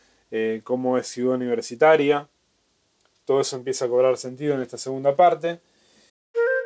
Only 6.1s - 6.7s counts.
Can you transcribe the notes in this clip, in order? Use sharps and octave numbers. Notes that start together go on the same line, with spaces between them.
A#4
C5